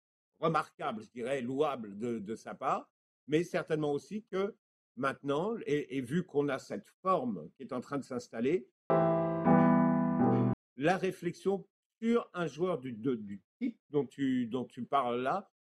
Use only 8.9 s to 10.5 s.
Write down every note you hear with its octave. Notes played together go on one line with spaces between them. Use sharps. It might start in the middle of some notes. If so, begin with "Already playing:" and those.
Already playing: E3 A3 E4 G4 C5
E3 G3 B3
B2 G3 C4 E4 A4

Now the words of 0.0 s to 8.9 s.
remarquable, je dirais, louable de, sa part, mais certainement aussi que maintenant, et, vu qu'on a cette forme qui est en train de s'installer,